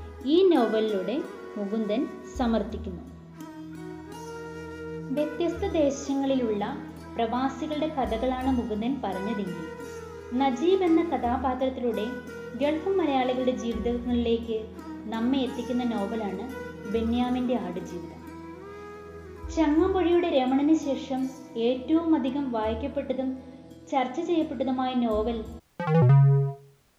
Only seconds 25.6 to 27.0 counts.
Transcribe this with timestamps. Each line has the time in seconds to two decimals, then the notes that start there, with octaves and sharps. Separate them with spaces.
25.80 F3
25.87 D#3
25.94 E3
26.02 B2
26.09 C#3